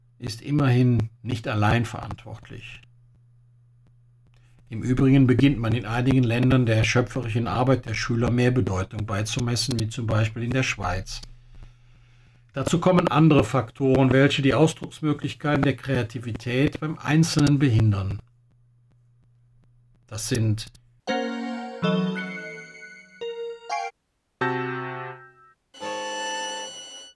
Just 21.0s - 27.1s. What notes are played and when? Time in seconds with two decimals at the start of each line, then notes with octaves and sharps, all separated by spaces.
21.07 A#3 C#4 A#4 C5 F#5
21.82 E3 F#3 A4 D#5 G7
22.16 F#6 C7 C#7
23.21 A#4
23.70 F5 G5 G#5 C#6 C7 D7
24.41 C3 F#4 A5 E6 G6 A#6
25.81 G#2 D#3 C#5 A5 F#6